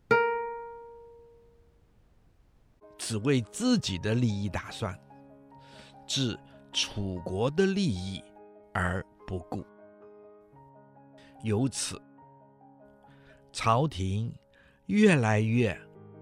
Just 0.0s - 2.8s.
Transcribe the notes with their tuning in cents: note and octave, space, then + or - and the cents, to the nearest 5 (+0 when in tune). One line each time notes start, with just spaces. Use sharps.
A#4 +5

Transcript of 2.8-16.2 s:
只为自己的利益打算，置楚国的利益而不顾，由此朝廷。越来越